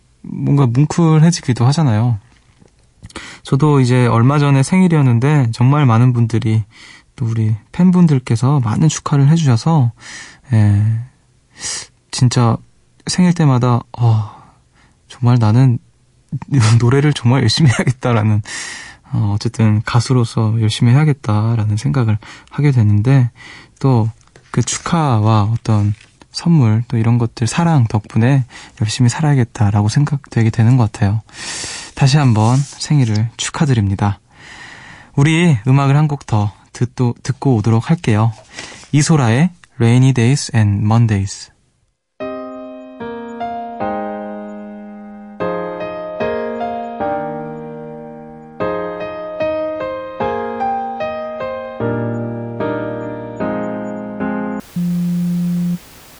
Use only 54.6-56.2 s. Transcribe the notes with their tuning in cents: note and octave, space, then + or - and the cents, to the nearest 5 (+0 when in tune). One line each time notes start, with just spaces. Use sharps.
F3 +5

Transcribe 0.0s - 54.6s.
뭔가 뭉클해지기도 하잖아요. 저도 이제 얼마 전에 생일이었는데 정말 많은 분들이 또 우리 팬분들께서 많은 축하를 해주셔서 예, 진짜 생일 때마다 어, 정말 나는 노래를 정말 열심히 해야겠다라는 어, 어쨌든 가수로서 열심히 해야겠다라는 생각을 하게 됐는데 또 그 축하와 어떤 선물 또 이런 것들 사랑 덕분에 열심히 살아야겠다라고 생각되게 되는 것 같아요. 다시 한번 생일을 축하드립니다. 우리 음악을 한 곡 더 듣도, 듣고 오도록 할게요. 이소라의 Rainy Days and Mondays.